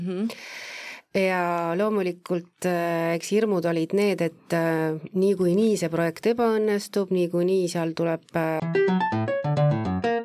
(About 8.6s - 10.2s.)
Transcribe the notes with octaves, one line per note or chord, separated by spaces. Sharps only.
E3
G4
F#3
A5
A2
C#5
D3
D3
A2
F#2
A#3